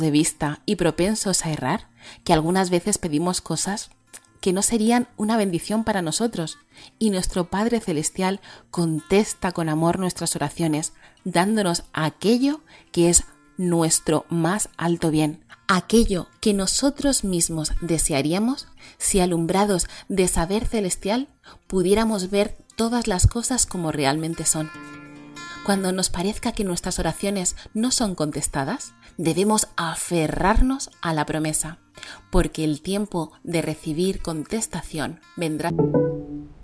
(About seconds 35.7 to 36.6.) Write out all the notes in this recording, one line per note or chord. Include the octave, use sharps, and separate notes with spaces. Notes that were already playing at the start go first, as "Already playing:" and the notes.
Already playing: E2
D3 A4
D3 B4